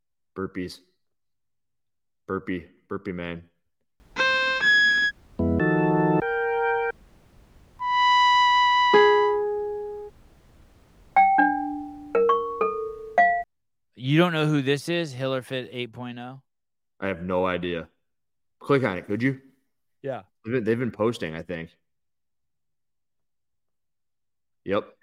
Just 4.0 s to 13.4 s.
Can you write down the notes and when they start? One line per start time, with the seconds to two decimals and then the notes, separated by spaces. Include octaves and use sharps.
4.17 C5
4.62 G#6
5.39 F2 G#3 B3 E4
5.60 D#3 F3 D#4 F#4 A4 A5
6.22 A#4 G5
7.82 B5
8.93 G#4
11.16 G5
11.38 D4
12.15 A#4
12.29 C#6
12.61 A4
13.18 F5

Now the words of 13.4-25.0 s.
You don't know who this is? Hillerfit oh? 8.0? I have no idea. Click on it, could you? Yeah. They've been, they've been posting, I think. Yep,